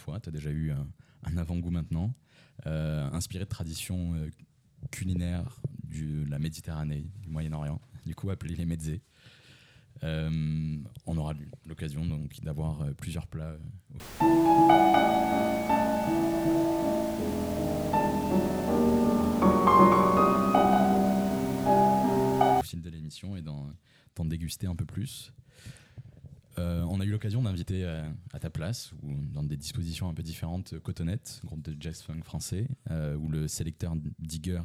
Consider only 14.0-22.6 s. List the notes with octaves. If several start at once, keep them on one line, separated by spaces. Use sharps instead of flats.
E3 A5
G#5
E3
F#5
A1 F#5
A1
A1 A5
E3
E3
A1
E1
D#3
E1 A5
F#3
D#2
E1
F#3 C#6
C6
F#3
C#6
C2 D#6
D#6
C2 F#5
F#5
C2
C3
C2 G#5
C3
F#5